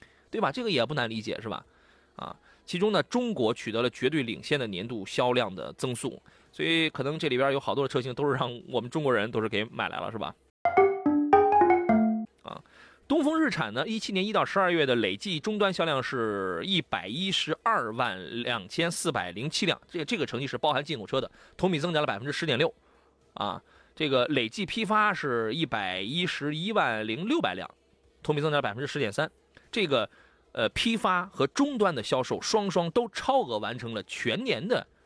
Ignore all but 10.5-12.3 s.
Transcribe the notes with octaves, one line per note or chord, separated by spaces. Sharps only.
F5
G4 F#5
D4
G#4 G5
G#5
F4
F#5
A3 F5